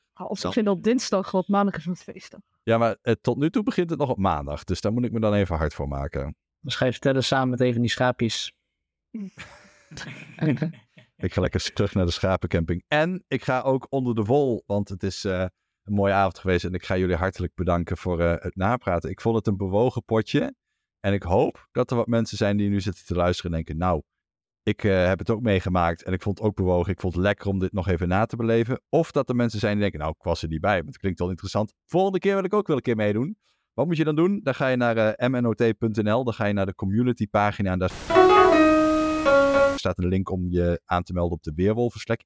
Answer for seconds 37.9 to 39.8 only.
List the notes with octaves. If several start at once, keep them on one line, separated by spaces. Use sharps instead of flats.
E4
F#4
G#4
F#4
E4
D#4
C#4
C#4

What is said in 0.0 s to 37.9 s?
Ah, of misschien op dinsdag, want maandag is het feestdag. Ja, maar uh, tot nu toe begint het nog op maandag, dus daar moet ik me dan even hard voor maken. Dan ga je vertellen samen met even die schaapjes. ik ga lekker terug naar de schapencamping. En ik ga ook onder de wol, want het is uh, een mooie avond geweest. En ik ga jullie hartelijk bedanken voor uh, het napraten. Ik vond het een bewogen potje. En ik hoop dat er wat mensen zijn die nu zitten te luisteren en denken... Nou, ik uh, heb het ook meegemaakt en ik vond het ook bewogen. Ik vond het lekker om dit nog even na te beleven. Of dat er mensen zijn die denken... Nou, ik was er niet bij, want het klinkt wel interessant. Volgende keer wil ik ook wel een keer meedoen. Wat moet je dan doen? Dan ga je naar uh, mnot.nl, dan ga je naar de community pagina en daar